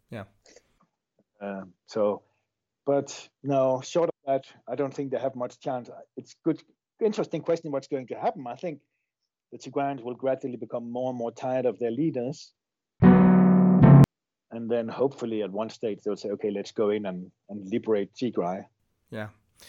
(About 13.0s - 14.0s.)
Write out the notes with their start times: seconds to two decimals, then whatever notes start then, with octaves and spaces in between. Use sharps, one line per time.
13.02 D3 F#3 B3
13.82 C#3 F3 A3 C4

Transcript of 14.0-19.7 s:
and then hopefully at one stage they'll say, "Okay, let's go in and, and liberate Tigray." Yeah.